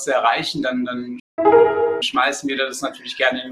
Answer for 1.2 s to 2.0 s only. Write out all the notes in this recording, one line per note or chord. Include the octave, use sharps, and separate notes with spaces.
E4
G#4
A#4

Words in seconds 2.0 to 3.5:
schmeißen wir das natürlich gerne in